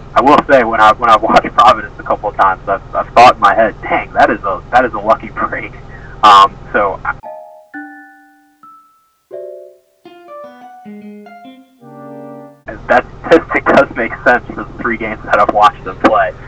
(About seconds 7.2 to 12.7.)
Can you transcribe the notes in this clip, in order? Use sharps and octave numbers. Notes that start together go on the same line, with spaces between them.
D#5 F5 G#5 A5
D4 G5 F#6 A6
E6
F#4 G4 C5 D5 E5
F4
D5
B3
F#5
G#3
G#3
F5
C4
C#3 A#3 D4 G4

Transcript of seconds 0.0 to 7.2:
I will say when I when I've watched Providence a couple of times, I've, I've thought in my head, dang, that is a that is a lucky break. Um, so